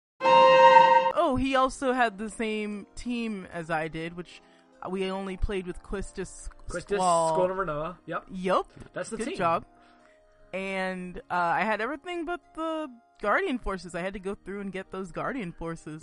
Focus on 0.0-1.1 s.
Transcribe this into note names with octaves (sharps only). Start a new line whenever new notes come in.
C5 A#5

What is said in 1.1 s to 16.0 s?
Oh, he also had the same team as I did, which we only played with Quistis Quistis, Squall. Squall, and Rinoa. Yep, Yup. that's the Good team. job. And uh, I had everything but the Guardian Forces. I had to go through and get those Guardian Forces.